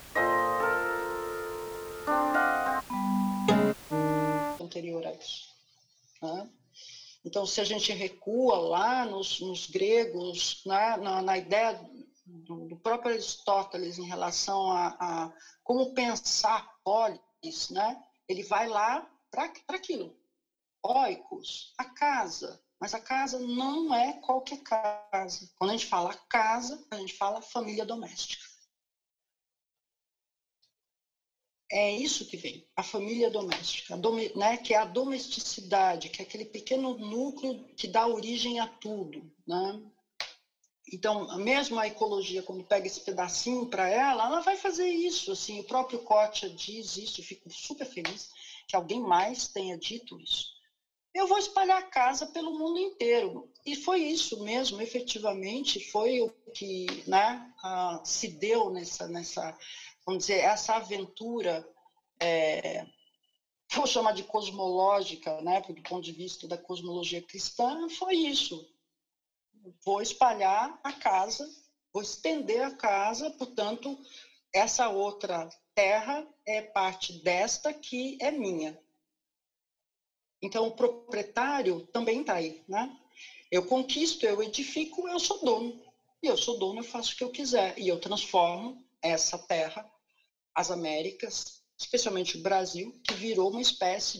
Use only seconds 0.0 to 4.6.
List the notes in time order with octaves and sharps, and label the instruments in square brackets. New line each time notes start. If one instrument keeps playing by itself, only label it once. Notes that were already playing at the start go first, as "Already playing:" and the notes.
[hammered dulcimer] A#2 A4 C5 D#5
A4 A#4
C4 D4
D#5 F5 F#5
C4
[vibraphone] G3 B3
[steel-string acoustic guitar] C#3 G#3 A3 [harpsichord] G#4
[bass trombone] D#3 [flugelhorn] D4